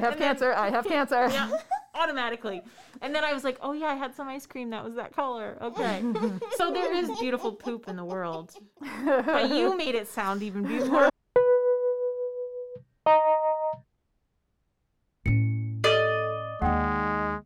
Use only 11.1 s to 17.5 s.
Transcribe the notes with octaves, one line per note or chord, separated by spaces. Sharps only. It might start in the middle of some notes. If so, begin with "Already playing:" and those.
B4
D#5 A#5
A2 C#4 C#7
A4 D5 D#5
D#2 G#3 D#4 F#5 G5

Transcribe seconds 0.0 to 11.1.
And then- cancer. I have cancer. Yeah, automatically. And then I was like, oh yeah, I had some ice cream that was that color. Okay. so there is beautiful poop in the world. But you made it sound even more